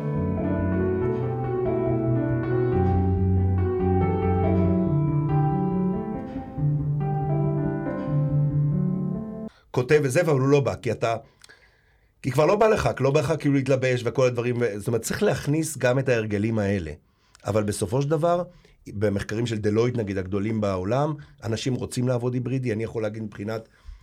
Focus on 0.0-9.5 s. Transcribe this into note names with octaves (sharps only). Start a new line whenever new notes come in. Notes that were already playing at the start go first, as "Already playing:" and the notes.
Already playing: D3 A3 B3
F#2
F#2 E4
D4
F#2
F#4
A3
B2 A4
C4 G4
B2 F#4
A3 E4
B2 E4
B2
D4
B2
F#4
C4
F#2 G4
F#2
F#2
B3
B3 F#4
F#2 G4
E3 A4
F#2 G4
F#3 E4
F#3
D3
D3
D3 G4
F#3
F#3
A3
C4
C4
D3
D3
G3 G4
D3
E4
G3
D4
G3
C4 D4
D3
D3
D3
F#3
A3
A3